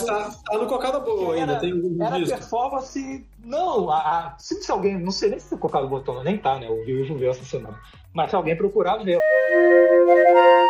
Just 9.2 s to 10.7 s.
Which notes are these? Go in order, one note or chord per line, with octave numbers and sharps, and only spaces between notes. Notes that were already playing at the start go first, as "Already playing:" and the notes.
Already playing: D#5
C5
F4
C5
F4
C5 F5
D#5
F4 F5
A#5
C5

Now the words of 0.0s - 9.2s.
tá, tá no Cocada Boa era, ainda, tem um Era performance. Não, a, a, se, alguém. Não sei nem se o Cocada Boa nem tá, né? O Viu viu essa semana. Mas se alguém procurar ver